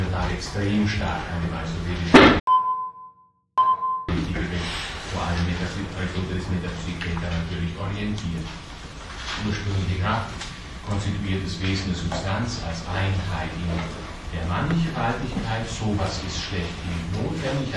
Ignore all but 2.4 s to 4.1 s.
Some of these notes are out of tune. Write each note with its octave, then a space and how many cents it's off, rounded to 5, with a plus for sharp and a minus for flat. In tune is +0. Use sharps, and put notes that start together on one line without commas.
C6 -40
C6 -20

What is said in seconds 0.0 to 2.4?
extrem stark an dem aristotelischen